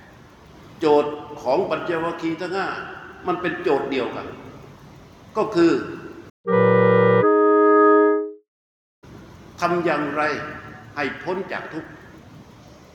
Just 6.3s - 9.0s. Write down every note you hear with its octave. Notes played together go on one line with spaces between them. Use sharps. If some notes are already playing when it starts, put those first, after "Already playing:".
A#2 F#3 G4 A#4 B4
D#4 G#4